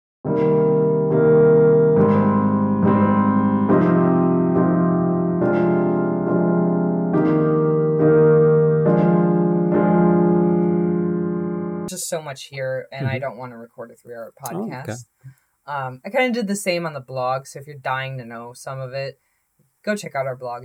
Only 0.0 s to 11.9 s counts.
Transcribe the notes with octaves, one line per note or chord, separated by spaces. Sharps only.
C3 D#3 G3 A#3
C3 D#3 G3 A#3
G#2 G3 C4
G#2 G3 C4
C3 F3 C4 D#4 G4
C3 F3 C4 D#4 G4
C3 F3 G#3 D4 F4
C3 F3 G#3 D4 F4
D#3 A#3 D#4 G4
D#3 A#3 D#4 G4
F3 G#3 D4
F3 G#3 D4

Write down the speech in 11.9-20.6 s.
just so much here, and I Mhm. don't want to record a three-hour Oh, okay. podcast. Um, I kind of did the same on the blog, so if you're dying to know some of it, go check out our blog.